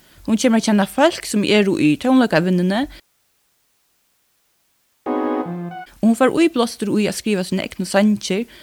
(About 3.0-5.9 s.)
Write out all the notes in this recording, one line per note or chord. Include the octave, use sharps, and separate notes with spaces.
B3 C4 D#4 F#4 G#4 C#5
F3
F#5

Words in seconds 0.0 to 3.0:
Hon kommer å kjenne folk som er i tøvnløkavinnene,